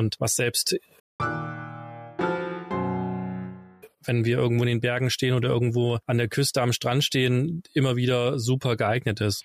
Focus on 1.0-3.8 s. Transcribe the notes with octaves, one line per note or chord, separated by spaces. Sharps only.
A#2 D#3 D6 E6 F#6
E3 F3 F#4 A4 F6
F#2 B2 C5